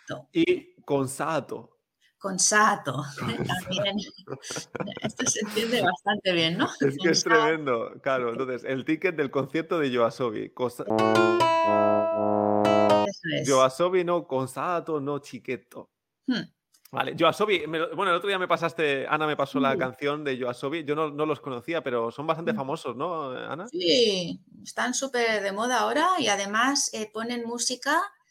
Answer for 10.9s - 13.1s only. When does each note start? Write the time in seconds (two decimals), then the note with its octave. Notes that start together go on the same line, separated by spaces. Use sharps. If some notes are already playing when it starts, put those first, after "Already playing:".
Already playing: A2
10.99 F#4
11.15 F4
11.40 E4
11.66 G#2
12.14 G#2
12.65 E4
12.90 D#4